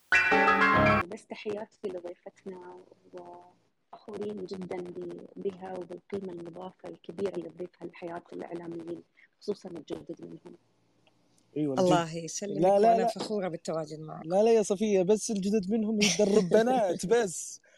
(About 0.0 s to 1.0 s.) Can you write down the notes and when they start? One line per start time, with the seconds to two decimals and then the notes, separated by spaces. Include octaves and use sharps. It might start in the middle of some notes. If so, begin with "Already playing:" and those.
0.12 F#6 G#6 A#6 B6 D7 E7
0.31 G3 C#4 G4 A4
0.47 D#6 E6 G#6
0.61 C6 C#6 F6 G6 G#6 C7
0.74 C#2 G#2
0.86 C#6 E6 G6 C#7 D7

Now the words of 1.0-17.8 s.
وبس تحياتي لضيفتنا وفخورين جدا بها وبالقيمة المضافة الكبيرة اللي تضيفها لحياة الإعلاميين خصوصا الجدد منهم. أيوه الله يسلمك لا لا لا. فخورة بالتواجد معك. لا لا يا صفية بس الجدد منهم يدرب بنات بس.